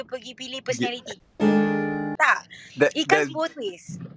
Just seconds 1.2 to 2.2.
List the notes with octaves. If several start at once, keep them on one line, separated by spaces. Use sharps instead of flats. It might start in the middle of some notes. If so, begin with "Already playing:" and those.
D#3 G#3 D4 G#4 A4 D#5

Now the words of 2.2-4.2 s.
Tak. That, It that, comes both ways.